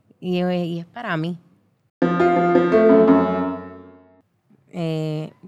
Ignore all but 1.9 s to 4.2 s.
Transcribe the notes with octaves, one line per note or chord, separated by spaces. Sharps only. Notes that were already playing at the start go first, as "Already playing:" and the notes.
F3
F4
F3
F3
A3
F#2
F#2